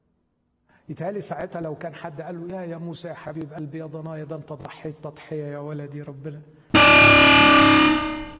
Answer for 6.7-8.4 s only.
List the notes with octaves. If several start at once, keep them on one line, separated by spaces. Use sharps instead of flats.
D#4 D5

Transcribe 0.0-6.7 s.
يتهيألي ساعتها لو كان حد قال له يا يا موسى يا حبيب قلبي يا ضنايا ده انت ضحيت تضحية يا ولدي ربنا.